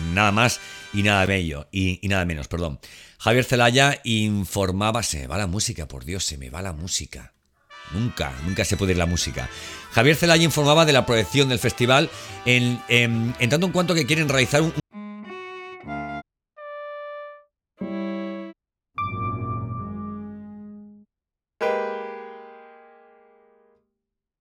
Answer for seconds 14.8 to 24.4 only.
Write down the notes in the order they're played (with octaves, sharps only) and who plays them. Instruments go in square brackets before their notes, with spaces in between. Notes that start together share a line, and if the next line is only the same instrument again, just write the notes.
[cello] G#3
F#4
D2 F5
[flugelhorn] D5
[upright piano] G3 [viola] E4 [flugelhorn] C#5
[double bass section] G#1 F#2 A#2 [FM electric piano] D6
[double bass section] G#3
[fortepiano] G#3 A#3 G4 B4 G5